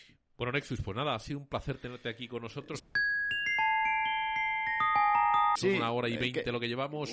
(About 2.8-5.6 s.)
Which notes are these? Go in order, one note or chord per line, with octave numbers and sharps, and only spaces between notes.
G#6
F7
C7
A5
D7
G7
C7
A#6
D#6
G#5
A#5
D#6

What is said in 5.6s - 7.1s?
Son Sí, una hora y eh, veinte lo que llevamos.